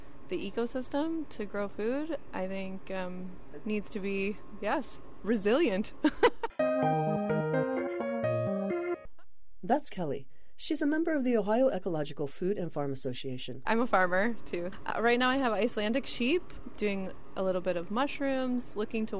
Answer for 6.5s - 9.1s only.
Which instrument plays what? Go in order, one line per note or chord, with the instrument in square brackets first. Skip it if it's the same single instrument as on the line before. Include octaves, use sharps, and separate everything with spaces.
[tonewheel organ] C4 [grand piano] D#5
[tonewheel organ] D#3 [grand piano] G5
[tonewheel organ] G#3
[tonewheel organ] D#3 [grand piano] A#4
[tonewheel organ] C4 [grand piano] C5
[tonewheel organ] F4 [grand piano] C#5
[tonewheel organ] A#3 [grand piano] C#5
[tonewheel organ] A#2 [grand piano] D#5
[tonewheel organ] G3
F4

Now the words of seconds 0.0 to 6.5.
the ecosystem to grow food. I think um, needs to be yes resilient.